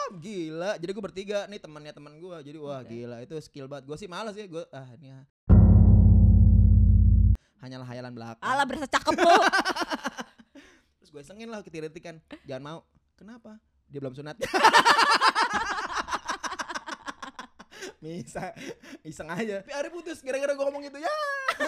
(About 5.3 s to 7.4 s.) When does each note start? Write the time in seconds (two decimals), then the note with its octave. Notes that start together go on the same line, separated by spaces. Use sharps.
5.50 A1 F2 G#2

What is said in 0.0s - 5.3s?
gila. Jadi gue bertiga nih temannya teman gue. Jadi wah Oke. gila itu skill banget. Gue sih malas ya. Gue ah ini